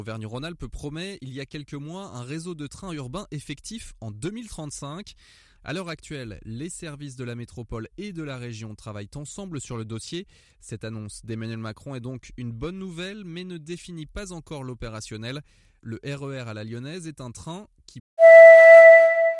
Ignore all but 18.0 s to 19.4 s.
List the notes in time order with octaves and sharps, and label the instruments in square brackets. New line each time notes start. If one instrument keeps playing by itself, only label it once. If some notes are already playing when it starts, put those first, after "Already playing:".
[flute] E5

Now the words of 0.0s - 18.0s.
Auvergne-Rhône-Alpes promet, il y a quelques mois, un réseau de trains urbains effectif en 2035. À l'heure actuelle, les services de la métropole et de la région travaillent ensemble sur le dossier. Cette annonce d'Emmanuel Macron est donc une bonne nouvelle, mais ne définit pas encore l'opérationnel. Le RER e à la lyonnaise est un train qui